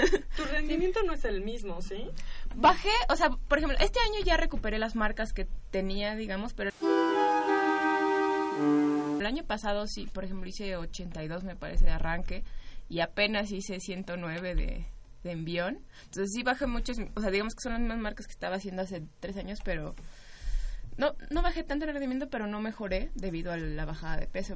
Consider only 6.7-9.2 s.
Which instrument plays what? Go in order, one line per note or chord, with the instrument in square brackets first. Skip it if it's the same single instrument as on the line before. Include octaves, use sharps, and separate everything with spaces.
[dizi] E4 [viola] G4 B4
[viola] D#4 [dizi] G#5
[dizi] G4
[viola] D3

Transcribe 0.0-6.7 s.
Tu rendimiento no es el mismo, ¿sí? Bajé, o sea, por ejemplo, este año ya recuperé las marcas que tenía, digamos, pero